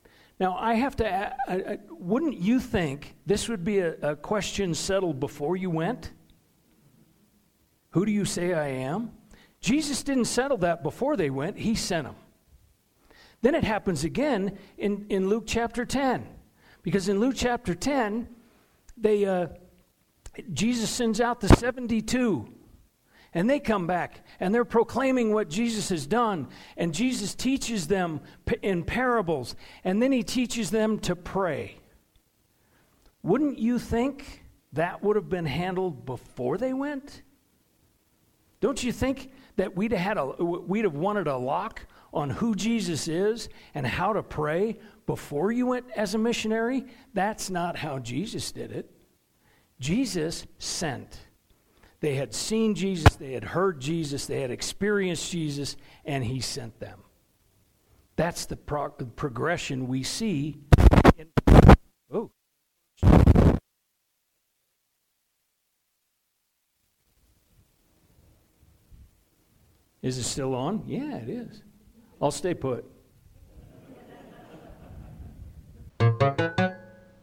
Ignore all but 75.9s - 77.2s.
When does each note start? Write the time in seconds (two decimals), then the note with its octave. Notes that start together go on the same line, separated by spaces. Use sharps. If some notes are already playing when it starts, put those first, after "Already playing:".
76.00 A#2
76.20 C#3
76.38 E3
76.58 F#3